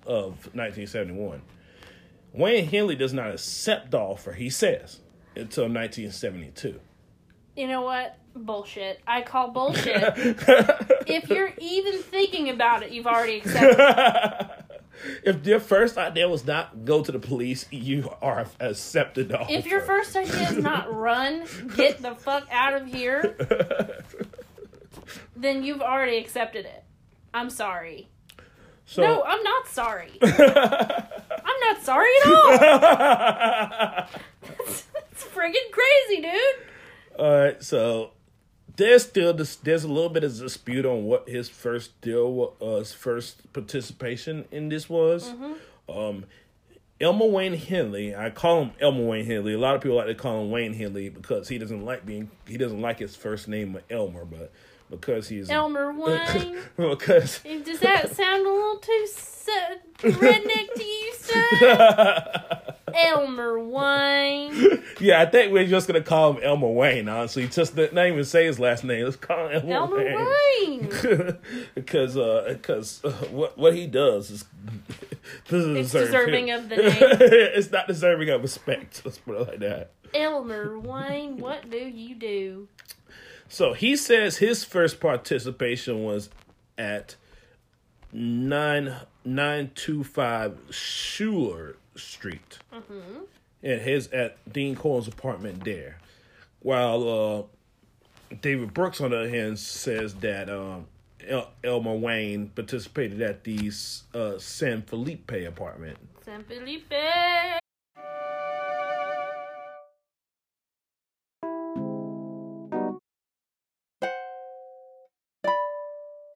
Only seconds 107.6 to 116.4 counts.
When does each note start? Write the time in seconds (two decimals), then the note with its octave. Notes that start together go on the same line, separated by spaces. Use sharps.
108.00 D5 F#5
111.43 E4 G4
111.76 D3 G#3 C4
112.72 G3 B3 D#4 F#4
114.02 C5 F#5
115.44 D5 B5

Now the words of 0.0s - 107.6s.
of 1971. Wayne Henley does not accept the offer. He says until 1972. you know what bullshit I call bullshit if you're even thinking about it you've already accepted it. if their first idea was not go to the police, you are accepted offer. if your first idea is not run get the fuck out of here then you've already accepted it I'm sorry so, no I'm not sorry I'm not sorry at all That's, that's friggin' crazy, dude. All right, so there's still this, there's a little bit of dispute on what his first deal, wa- uh, his first participation in this was. Um, Elmer Wayne Henley, I call him Elmer Wayne Henley. A lot of people like to call him Wayne Henley because he doesn't like being he doesn't like his first name of Elmer, but because he's Elmer Wayne. because Does that sound a little too se- redneck to you, son? Elmer Wayne. yeah, I think we're just gonna call him Elmer Wayne. Honestly, just the name and say his last name. Let's call him Elmer, Elmer Wayne. Wayne. because uh, because uh, what what he does is It's deserving of the name. it's not deserving of respect. Let's put it like that. Elmer Wayne, what do you do? So he says his first participation was at nine nine two five Schuler Street, Mm-hmm. and his at Dean Corll's apartment there. While uh, David Brooks, on the other hand, says that um, El- Elmer Wayne participated at the uh, San Felipe apartment. San Felipe.